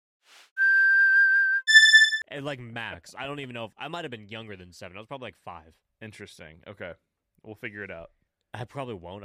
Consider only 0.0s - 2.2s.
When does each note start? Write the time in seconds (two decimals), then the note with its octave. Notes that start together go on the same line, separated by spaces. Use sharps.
0.58 G6
1.67 A6